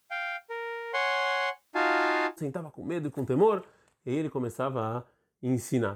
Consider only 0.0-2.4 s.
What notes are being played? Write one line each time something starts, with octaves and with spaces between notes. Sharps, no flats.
F5 G5
A#4
C#5 F#5 G#5 C6
D#4 F4 F#4 F5 G#5 A5